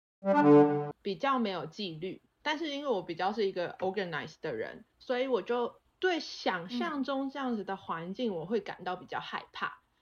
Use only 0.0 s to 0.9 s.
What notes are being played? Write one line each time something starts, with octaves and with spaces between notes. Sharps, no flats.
G3
D4
D3